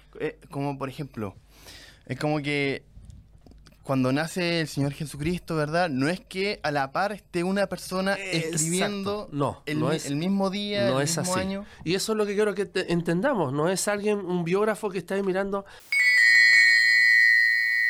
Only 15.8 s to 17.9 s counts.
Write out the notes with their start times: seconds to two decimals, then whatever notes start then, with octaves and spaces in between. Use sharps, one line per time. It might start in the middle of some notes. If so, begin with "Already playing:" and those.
15.92 C#7
16.00 B6
16.18 A#6
16.35 B6
16.53 A#6 C#7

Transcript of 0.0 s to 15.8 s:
Eh, como por ejemplo, es como que cuando nace el Señor Jesucristo, ¿verdad? No es que a la par esté una persona escribiendo no, el, no es, el, mismo día, no el es mismo así. año. Y eso es lo que quiero que entendamos. No es alguien, un biógrafo que está ahí mirando,